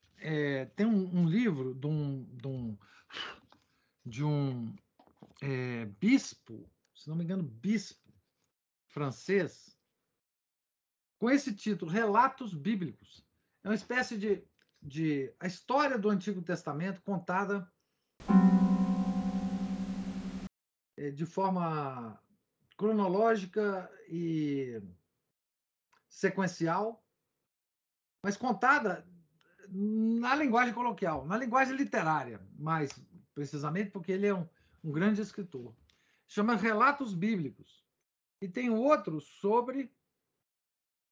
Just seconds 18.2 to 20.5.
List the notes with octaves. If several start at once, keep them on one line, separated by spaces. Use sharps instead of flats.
F#3 G3 B3 C4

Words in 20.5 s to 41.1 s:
é, de forma cronológica e sequencial, mas contada na linguagem coloquial, na linguagem literária, mais precisamente, porque ele é um, um grande escritor. Chama Relatos Bíblicos. E tem outro sobre